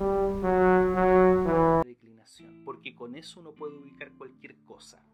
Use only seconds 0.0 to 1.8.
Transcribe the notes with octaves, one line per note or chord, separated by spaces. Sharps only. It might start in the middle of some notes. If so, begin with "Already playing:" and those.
Already playing: G3
F#3
F#3
E3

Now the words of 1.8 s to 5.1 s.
declinación, porque con eso uno puede ubicar cualquier cosa.